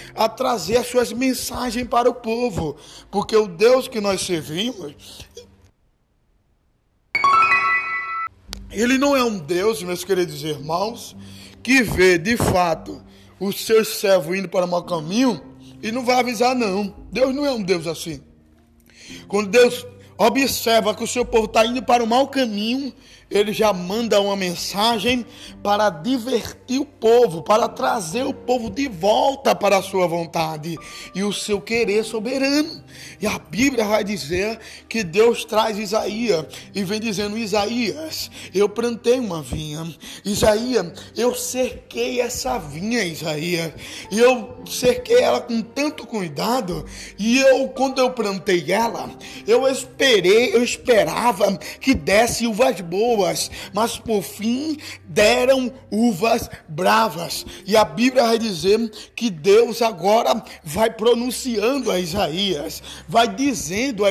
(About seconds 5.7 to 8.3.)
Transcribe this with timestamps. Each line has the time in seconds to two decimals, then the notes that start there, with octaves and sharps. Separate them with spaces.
7.15 C#7
7.24 C#6
7.33 E6
7.42 D#7
7.51 B6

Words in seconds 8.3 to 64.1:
Ele não é um Deus, meus queridos irmãos, que vê de fato o seu servo indo para o mau caminho e não vai avisar, não. Deus não é um Deus assim. Quando Deus observa que o seu povo está indo para o mau caminho, ele já manda uma mensagem para divertir o povo, para trazer o povo de volta para a sua vontade e o seu querer soberano. E a Bíblia vai dizer que Deus traz Isaías e vem dizendo: Isaías, eu plantei uma vinha. Isaías, eu cerquei essa vinha, Isaías. E eu cerquei ela com tanto cuidado. E eu, quando eu plantei ela, eu esperei, eu esperava que desse uvas boas boas, mas por fim deram uvas bravas. E a Bíblia vai dizer que Deus agora vai pronunciando a Isaías, vai dizendo a